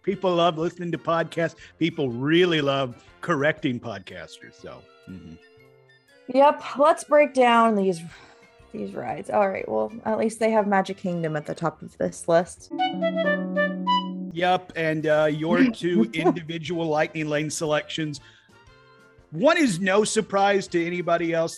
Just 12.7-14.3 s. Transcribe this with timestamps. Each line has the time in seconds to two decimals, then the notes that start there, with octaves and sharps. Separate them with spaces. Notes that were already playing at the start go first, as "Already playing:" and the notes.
Already playing: C#4 D4 E4
12.79 F#5
12.93 F#3
13.01 E5
13.15 E5
13.24 F#3 D5
13.55 D5
13.87 B5